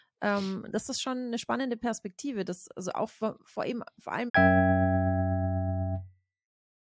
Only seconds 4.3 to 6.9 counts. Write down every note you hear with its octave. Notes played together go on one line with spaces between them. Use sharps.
F#2 E5 G5 G#6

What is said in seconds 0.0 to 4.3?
Ähm, das ist schon eine spannende Perspektive, das also auch vor, vor, eben, vor allem